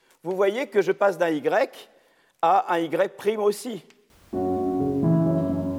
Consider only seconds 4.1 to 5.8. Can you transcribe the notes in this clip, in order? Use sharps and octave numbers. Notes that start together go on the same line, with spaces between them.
F#2 F#4
F#2
C#3
E3 E4
F#2
F#2